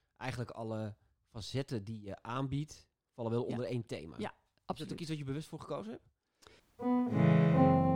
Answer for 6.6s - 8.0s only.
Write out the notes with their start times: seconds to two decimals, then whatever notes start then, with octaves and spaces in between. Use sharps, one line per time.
6.81 B3
7.11 A2 C#3 E3 G#3
7.49 F#1 C4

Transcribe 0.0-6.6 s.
eigenlijk alle facetten die je aanbiedt, vallen wel onder één thema. Ja, absoluut. Is dat ook iets wat je bewust voor gekozen hebt?